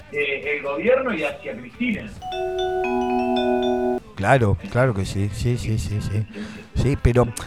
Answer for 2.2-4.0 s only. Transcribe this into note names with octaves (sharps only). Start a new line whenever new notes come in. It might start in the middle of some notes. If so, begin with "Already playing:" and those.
F#5
F#4 E5
F#4 F#5
B3 G#5
F#5
B3
E5
F#4 D#5
F#4